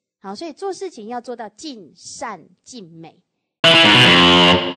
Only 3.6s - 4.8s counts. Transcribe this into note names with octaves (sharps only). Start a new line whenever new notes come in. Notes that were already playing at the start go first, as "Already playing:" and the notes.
E3
E3
G#2
B2
F2